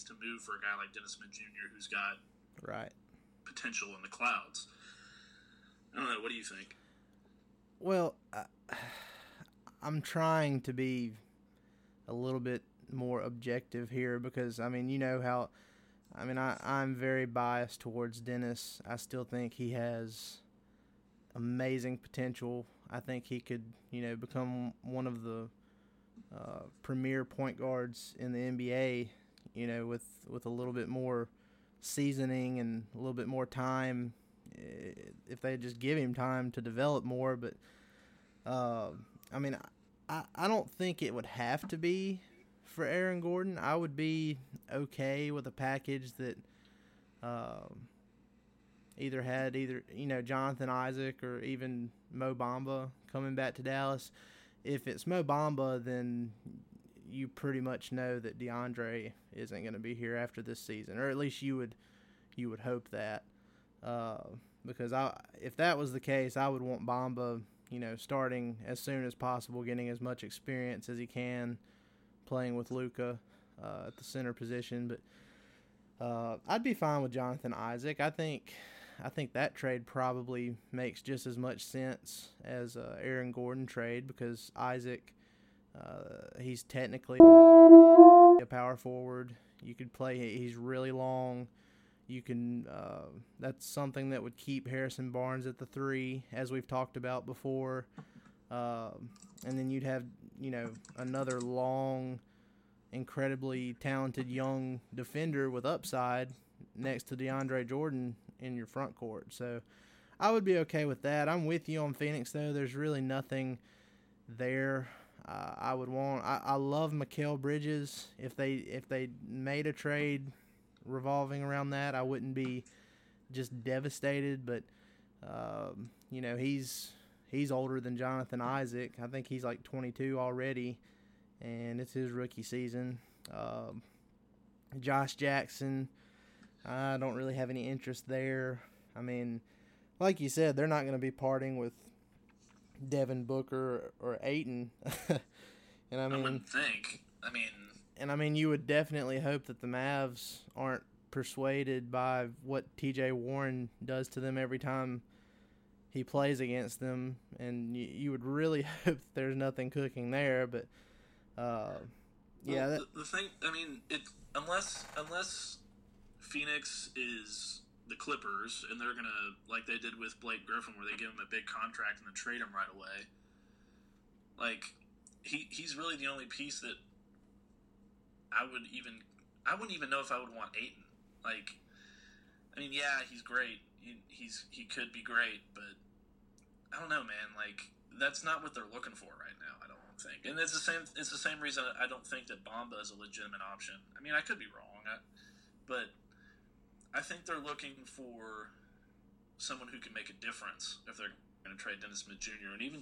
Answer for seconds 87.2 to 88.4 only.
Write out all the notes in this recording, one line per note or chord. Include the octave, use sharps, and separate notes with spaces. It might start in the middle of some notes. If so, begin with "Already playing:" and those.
Already playing: E4
E4
F4